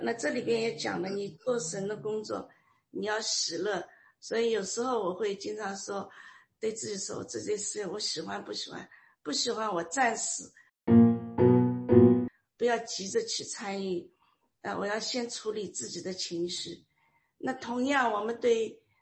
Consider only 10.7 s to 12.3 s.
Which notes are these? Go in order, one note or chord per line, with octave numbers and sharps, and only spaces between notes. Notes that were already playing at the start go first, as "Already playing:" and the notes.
A#2 F3 A#3
B2 F#3 B3
A#2 F#3 B3